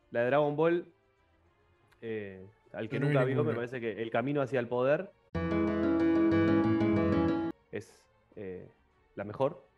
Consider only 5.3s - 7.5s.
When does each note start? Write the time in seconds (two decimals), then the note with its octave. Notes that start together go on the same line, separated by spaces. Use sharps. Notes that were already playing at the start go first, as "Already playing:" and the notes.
5.35 F2 E3
5.51 G#3
5.67 E3
5.83 C#4
6.00 E3
6.15 G#3
6.31 G2 E3
6.48 G#2 C#4
6.64 A2 E3
6.80 A2 G#3
6.92 G2 E3
7.04 F#2
7.12 F2 C#4
7.28 C#4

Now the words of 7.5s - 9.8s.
es eh, la mejor,